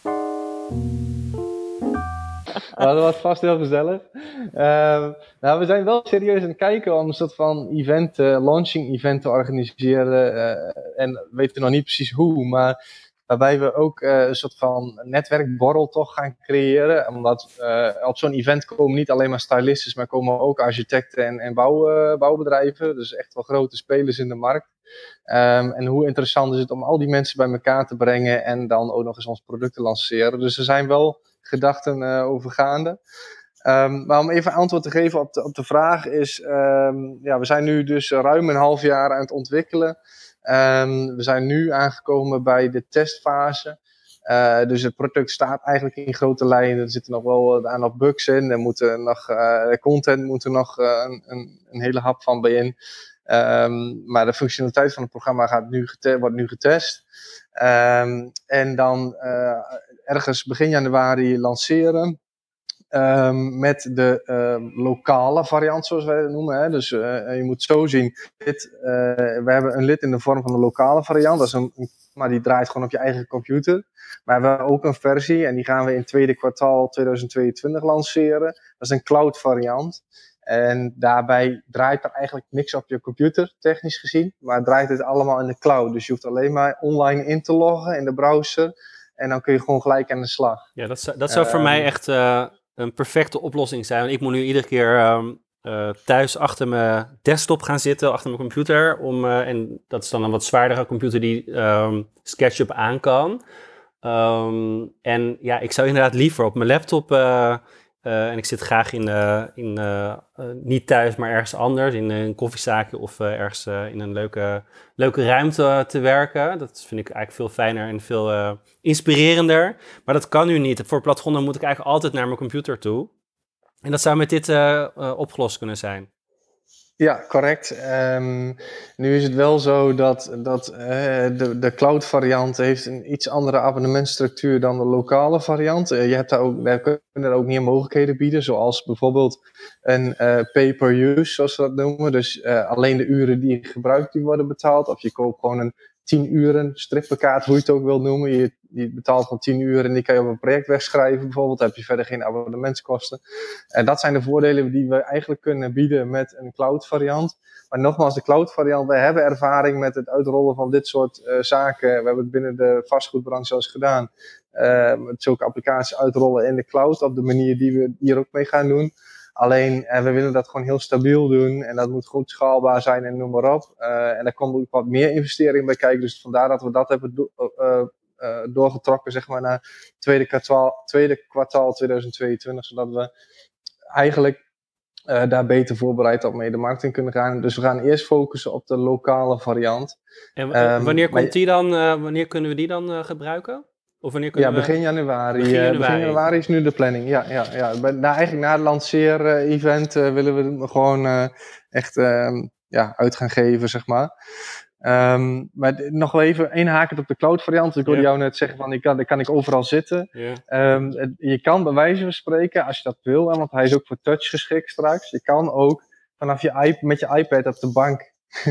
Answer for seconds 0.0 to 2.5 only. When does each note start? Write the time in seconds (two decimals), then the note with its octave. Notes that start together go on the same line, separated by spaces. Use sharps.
0.05 D#4 G#4 D5 D#5 F#5 C6
0.71 E2 B2 A#3
1.34 F4 A4
1.81 A#3 C4 C#4 D#4 G#4
1.94 E2 F#5 D6 G6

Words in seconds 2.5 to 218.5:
nou, dat was vast heel gezellig. Uh, nou, we zijn wel serieus aan het kijken om een soort van event, uh, launching event te organiseren. Uh, en weten nog niet precies hoe, maar Waarbij we ook uh, een soort van netwerkborrel toch gaan creëren. Omdat uh, op zo'n event komen niet alleen maar stylistes, maar komen ook architecten en, en bouw, uh, bouwbedrijven. Dus echt wel grote spelers in de markt. Um, en hoe interessant is het om al die mensen bij elkaar te brengen en dan ook nog eens ons product te lanceren. Dus er zijn wel gedachten overgaande. Um, maar om even antwoord te geven op de, op de vraag is, um, ja, we zijn nu dus ruim een half jaar aan het ontwikkelen. Um, we zijn nu aangekomen bij de testfase. Uh, dus het product staat eigenlijk in grote lijnen. Er zitten nog wel een aantal bugs in. Er moeten nog, uh, content moet er nog uh, een, een, hele hap van bij in. Um, maar de functionaliteit van het programma gaat nu wordt nu getest. Um, en dan ergens begin januari lanceren. Um, met de uh, lokale variant, zoals wij het noemen. Hè. Dus uh, je moet zo zien, dit, uh, we hebben een lid in de vorm van de lokale variant. Dat is een, maar die draait gewoon op je eigen computer. Maar we hebben ook een versie en die gaan we in het tweede kwartaal 2022 lanceren. Dat is een cloud variant. En daarbij draait er eigenlijk niks op je computer, technisch gezien. Maar draait het allemaal in de cloud. Dus je hoeft alleen maar online in te loggen in de browser. En dan kun je gewoon gelijk aan de slag. Ja, dat, dat zou voor mij ehm, echt een perfecte oplossing zijn. ik moet nu iedere keer um, uh, thuis achter mijn desktop gaan zitten, achter mijn computer. Om, uh, en dat is dan een wat zwaardere computer die um, SketchUp aan kan. Um, en ja, ik zou inderdaad liever op mijn laptop uh, en ik zit graag in, uh, in uh, niet thuis, maar ergens anders, in een koffiezaakje of ergens in een leuke, leuke ruimte te werken. Dat vind ik eigenlijk veel fijner en veel inspirerender. Maar dat kan nu niet. Voor platformen moet ik eigenlijk altijd naar mijn computer toe. En dat zou met dit opgelost kunnen zijn. Ja, correct. Um, nu is het wel zo dat, dat uh, de, de cloud variant heeft een iets andere abonnementstructuur dan de lokale variant. Uh, je hebt daar ook, daar kunnen er ook meer mogelijkheden bieden, zoals bijvoorbeeld een uh, pay-per-use, zoals we dat noemen. Dus alleen de uren die je gebruikt, die worden betaald. Of je koopt gewoon een 10 uren, strippenkaart, hoe je het ook wil noemen. Je, betaalt van 10 uur en die kan je op een project wegschrijven bijvoorbeeld. Dan heb je verder geen abonnementskosten. En dat zijn de voordelen die we eigenlijk kunnen bieden met een cloud variant. Maar nogmaals, de cloud variant, wij hebben ervaring met het uitrollen van dit soort uh, zaken. We hebben het binnen de vastgoedbranche zelfs gedaan. Uh, met zulke applicaties uitrollen in de cloud op de manier die we hier ook mee gaan doen. Alleen, uh, we willen dat gewoon heel stabiel doen en dat moet goed schaalbaar zijn en noem maar op. Uh, en daar komt ook wat meer investering bij kijken. Dus vandaar dat we dat hebben do uh, doorgetrokken, zeg maar, naar tweede kwartaal, tweede kwartaal 2022. Zodat we eigenlijk daar beter voorbereid op mee de markt in kunnen gaan. Dus we gaan eerst focussen op de lokale variant. En um, wanneer, komt die dan, wanneer kunnen we die dan gebruiken? Of wanneer ja, begin januari. Begin januari. begin januari. is nu de planning. Ja, ja, ja. Na, eigenlijk na het lanceer-event uh, willen we hem gewoon uh, echt uh, ja, uit gaan geven, zeg maar. Um, maar nog wel even inhakend op de cloud variant. Ik hoorde yeah. jou net zeggen van, ik kan, dan kan ik overal zitten. Yeah. Um, je kan bij wijze van spreken, als je dat wil, want hij is ook voor touch geschikt straks. Je kan ook vanaf je iPad, met je iPad op de bank